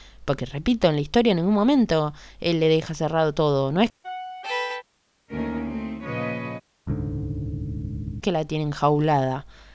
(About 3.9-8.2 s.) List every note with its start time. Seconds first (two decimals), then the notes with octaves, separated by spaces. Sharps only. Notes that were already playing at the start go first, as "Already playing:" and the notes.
4.05 F#5
4.44 A4 B4 G5
5.29 D2 D#3 A#3 C#4 A#4
5.68 A3 C4 D#4
6.04 A#2 C#3 F3 B4 C#5 D#5
6.87 D#1 C#2 G#2 D3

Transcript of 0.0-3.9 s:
Porque repito, en la historia en ningún momento él le deja cerrado todo, no es